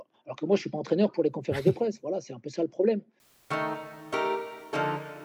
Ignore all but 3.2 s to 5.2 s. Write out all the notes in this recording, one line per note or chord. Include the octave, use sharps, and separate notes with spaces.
D#3 A3 D#4
A3 D#4 G4 A#4
D3 F3 A#3 D#4 A4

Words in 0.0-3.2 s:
Alors que moi, je suis pas entraîneur pour les conférences de presse. Voilà, c'est un peu ça le problème.